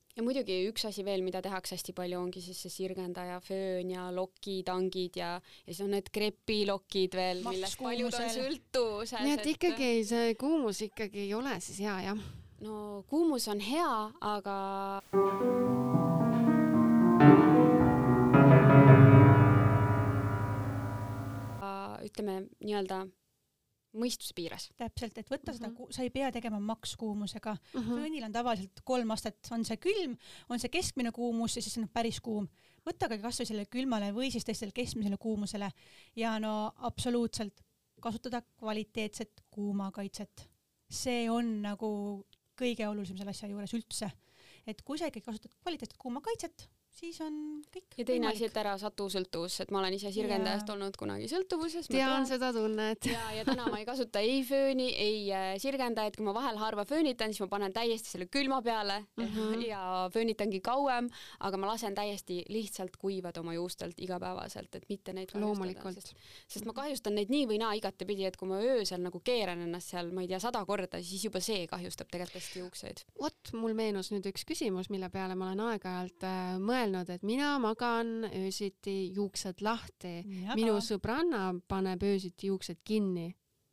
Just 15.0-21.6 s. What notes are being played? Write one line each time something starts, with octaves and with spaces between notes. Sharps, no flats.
G3
B3
C3
E3
A#3
D#4
A#2
F3
D3
D#3 G3
B3
C2
B2
C#3 E3
C3
G#3
C#3
A1 C3
G2